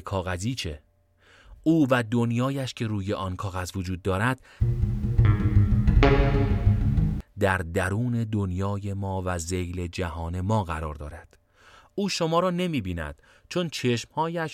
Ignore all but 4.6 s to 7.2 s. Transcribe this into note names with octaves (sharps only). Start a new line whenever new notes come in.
A#2
G#2
A#2
A#2
G#2
F#2
G#2
A#2
D#3
A#2
C#3
C#3
G#2
F#2
G#2
C#3
D#3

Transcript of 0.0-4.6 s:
کاغذی چه؟ او و دنیایش که روی آن کاغذ وجود دارد